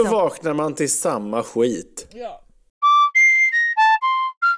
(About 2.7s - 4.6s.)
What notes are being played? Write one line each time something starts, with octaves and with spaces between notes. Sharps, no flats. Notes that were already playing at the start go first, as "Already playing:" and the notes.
D6
C7
A#6
A5
C6
F6